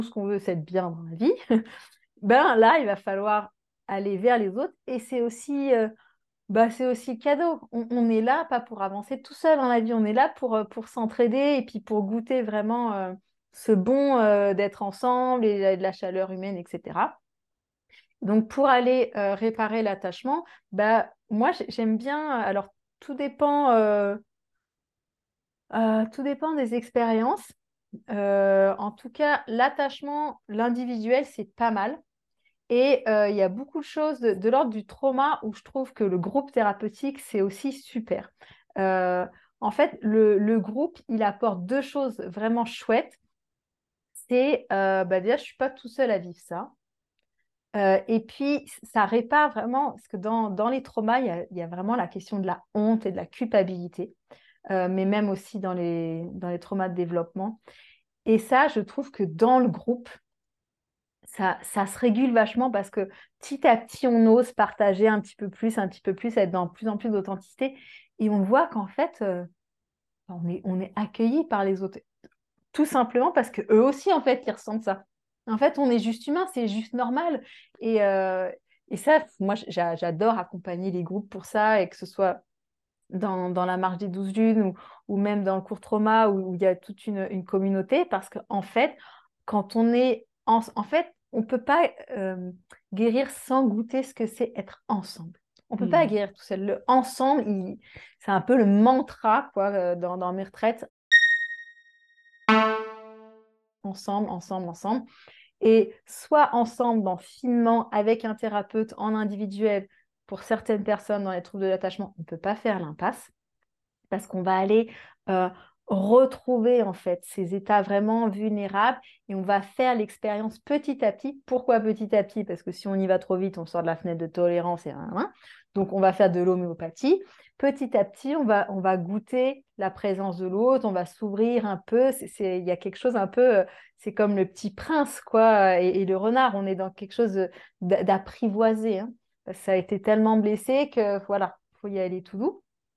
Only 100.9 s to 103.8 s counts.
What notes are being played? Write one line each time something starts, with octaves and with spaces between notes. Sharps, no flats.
A#6
A3